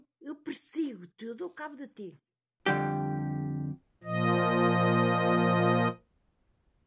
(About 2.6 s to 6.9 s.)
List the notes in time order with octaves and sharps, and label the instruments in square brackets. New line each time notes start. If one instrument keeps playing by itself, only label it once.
[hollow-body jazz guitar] F2 D3 G3 G4
[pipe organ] A#2 F3 D#5